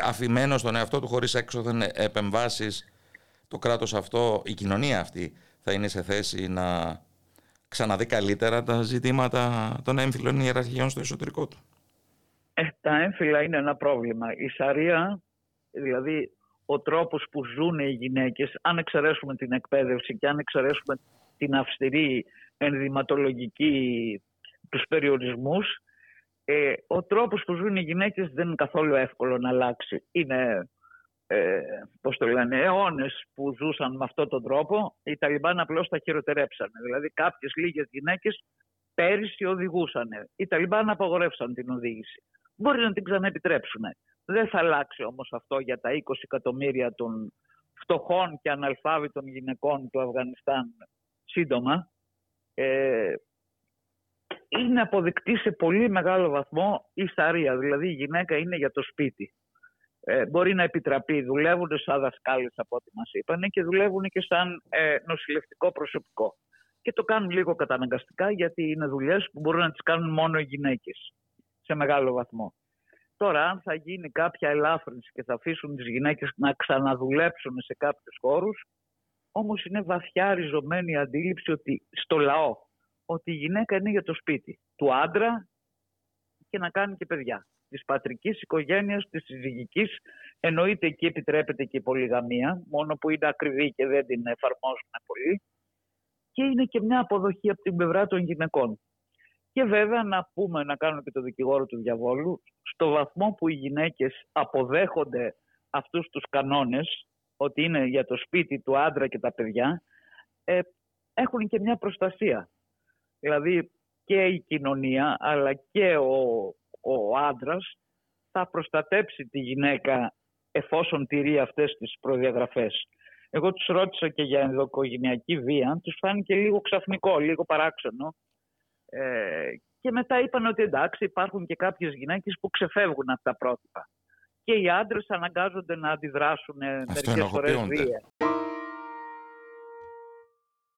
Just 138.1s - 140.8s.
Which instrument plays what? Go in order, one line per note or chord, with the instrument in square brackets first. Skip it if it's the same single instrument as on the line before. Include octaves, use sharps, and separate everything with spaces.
[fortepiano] D#4 E4 [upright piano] A#4 C6 D6